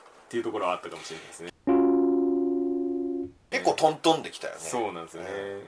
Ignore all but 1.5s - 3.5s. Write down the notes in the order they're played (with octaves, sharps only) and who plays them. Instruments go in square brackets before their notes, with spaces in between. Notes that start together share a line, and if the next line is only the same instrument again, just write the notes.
[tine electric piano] C#4 F4 F#4